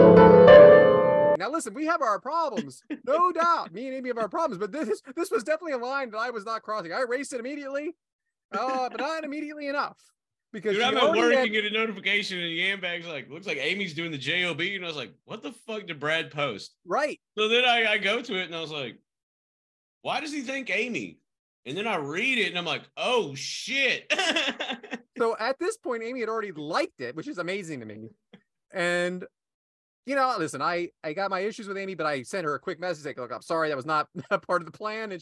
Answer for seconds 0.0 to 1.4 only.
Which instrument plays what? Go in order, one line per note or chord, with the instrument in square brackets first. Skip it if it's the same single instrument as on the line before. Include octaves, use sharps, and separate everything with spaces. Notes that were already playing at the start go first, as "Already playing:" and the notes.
Already playing: [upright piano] G#2 F3 A3 B4 C#5
A4 B4
C5 D5